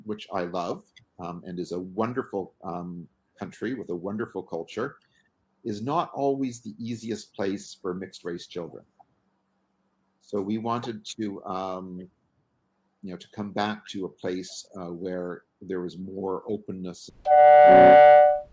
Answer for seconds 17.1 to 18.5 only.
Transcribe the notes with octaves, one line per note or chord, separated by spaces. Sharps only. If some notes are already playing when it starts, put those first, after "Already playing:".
D5 F#5
B2 F#3 C#4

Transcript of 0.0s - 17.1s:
which I love um, and is a wonderful um, country with a wonderful culture, is not always the easiest place for mixed race children. So we wanted to, um, you know, to come back to a place uh, where there was more openness